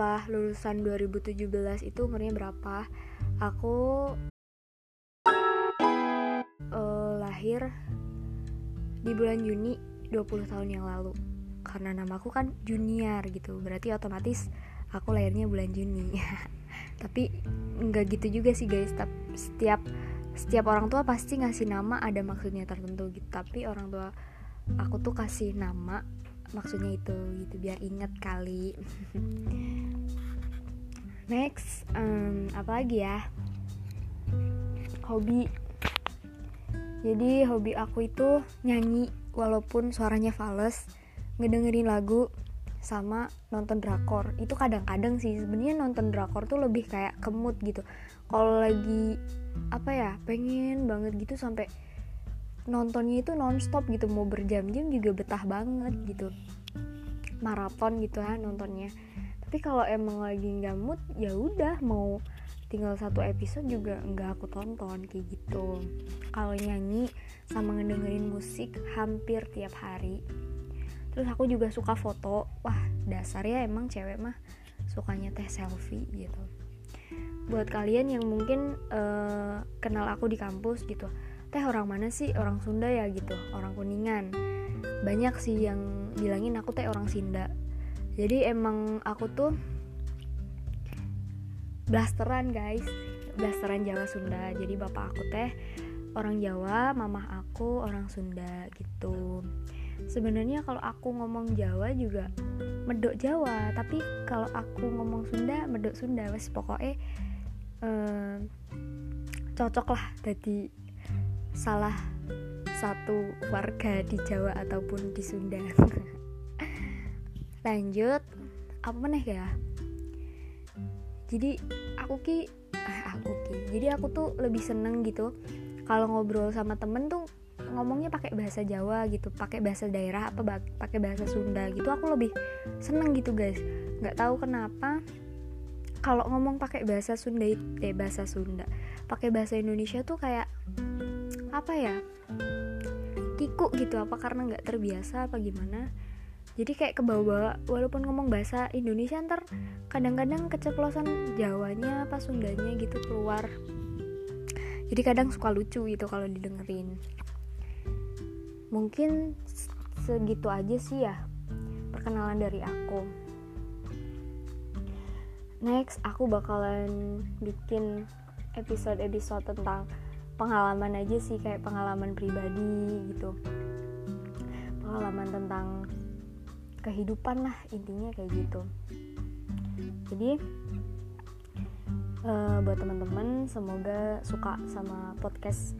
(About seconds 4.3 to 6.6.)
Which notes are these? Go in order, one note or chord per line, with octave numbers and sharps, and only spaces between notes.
F#4 G4 A4 A#5 E6 G#6
B3 E4 G#4 G5 B5